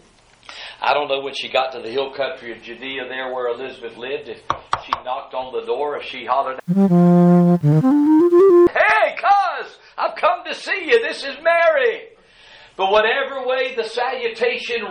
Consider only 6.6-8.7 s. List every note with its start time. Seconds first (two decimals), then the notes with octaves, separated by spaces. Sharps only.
6.68 F3
6.75 G3
6.89 F3
7.62 D3
7.72 D#3
7.82 C4
7.91 D4
8.07 D#4
8.20 F4
8.31 F4
8.40 G4
8.50 F4